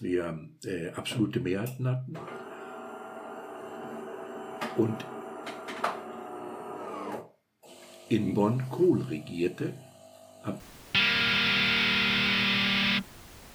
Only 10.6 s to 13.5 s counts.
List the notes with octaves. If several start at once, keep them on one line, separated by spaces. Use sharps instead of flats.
G3 A#3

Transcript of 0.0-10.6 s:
wir äh, absolute Mehrheiten hatten und in Bonn Kohl regierte ab